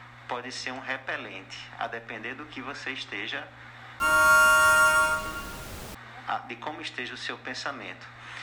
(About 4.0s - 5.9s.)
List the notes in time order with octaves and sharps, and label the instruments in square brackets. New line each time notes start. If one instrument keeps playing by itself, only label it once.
[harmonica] D#4 C#6 F6